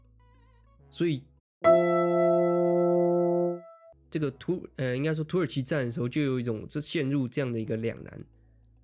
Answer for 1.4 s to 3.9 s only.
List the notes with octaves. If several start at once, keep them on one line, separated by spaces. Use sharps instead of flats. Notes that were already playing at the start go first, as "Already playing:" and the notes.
F3 E5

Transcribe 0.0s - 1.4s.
所以